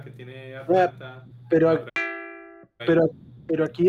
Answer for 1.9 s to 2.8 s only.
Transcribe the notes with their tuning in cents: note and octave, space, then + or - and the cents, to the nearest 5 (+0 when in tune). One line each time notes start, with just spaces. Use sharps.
E4 +30 G4 +0